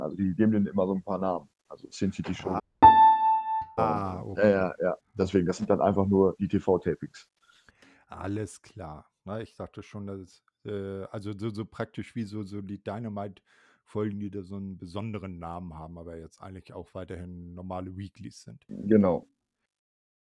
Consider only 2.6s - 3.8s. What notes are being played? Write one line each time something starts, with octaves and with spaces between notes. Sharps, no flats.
A5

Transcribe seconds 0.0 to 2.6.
Also die geben denen immer so ein paar Namen. Also Sin City Showdown.